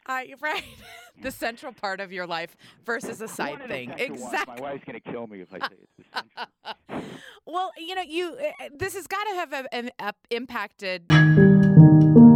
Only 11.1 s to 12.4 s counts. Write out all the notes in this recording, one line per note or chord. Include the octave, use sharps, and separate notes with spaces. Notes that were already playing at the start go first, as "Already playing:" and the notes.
Already playing: D#3 G#6
G3
D#3
A#3